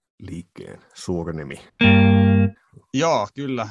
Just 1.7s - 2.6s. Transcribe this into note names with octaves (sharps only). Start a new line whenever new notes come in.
G2 A#3